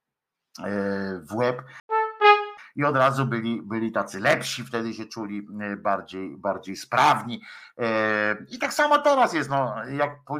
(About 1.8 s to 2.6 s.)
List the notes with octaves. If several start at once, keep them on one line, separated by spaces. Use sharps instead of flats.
A4
G#4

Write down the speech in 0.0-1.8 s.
e, w łeb